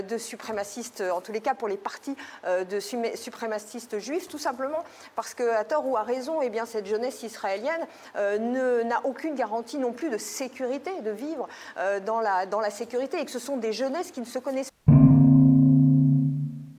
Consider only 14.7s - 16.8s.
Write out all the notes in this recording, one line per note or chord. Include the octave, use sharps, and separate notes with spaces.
D3 A#3 C4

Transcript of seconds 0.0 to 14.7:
de suprémacistes, en tous les cas pour les partis de suprémacistes juifs, tout simplement parce que, à tort ou à raison, eh bien, cette jeunesse israélienne n'a aucune garantie non plus de sécurité, de vivre dans, la, dans la sécurité, et que ce sont des jeunesses qui ne se connaissent